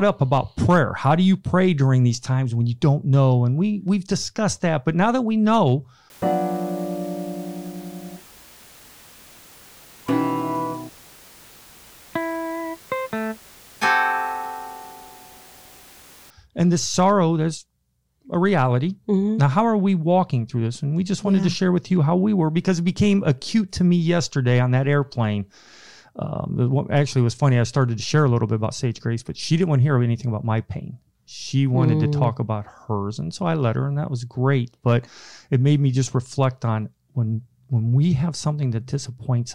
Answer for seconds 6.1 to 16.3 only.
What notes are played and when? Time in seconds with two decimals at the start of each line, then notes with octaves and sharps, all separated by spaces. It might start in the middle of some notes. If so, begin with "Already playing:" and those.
6.22 F3 F#3 B3 D4 D5
10.08 B2 D#3 E3 C#4 B5
12.15 E4
12.92 C5
13.13 A3
13.81 C4 F#4 G4 A4 G#5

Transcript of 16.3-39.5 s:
and this sorrow, there's a reality. Mm-hmm. Now, how are we walking through this? And we just wanted to share with you how we were because it became acute to me yesterday on that airplane. Um, actually, was funny. I started to share a little bit about Sage Grace, but she didn't want to hear anything about my pain. She wanted to talk about hers, and so I let her, and that was great. But it made me just reflect on when when we have something that disappoints